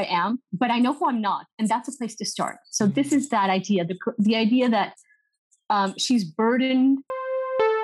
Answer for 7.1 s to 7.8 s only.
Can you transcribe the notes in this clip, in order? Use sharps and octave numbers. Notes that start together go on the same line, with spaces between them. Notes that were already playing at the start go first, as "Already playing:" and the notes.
Already playing: C5
A4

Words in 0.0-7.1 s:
am, but I know who I'm not. And that's a place to start. So this is that idea the, the idea that um, she's burdened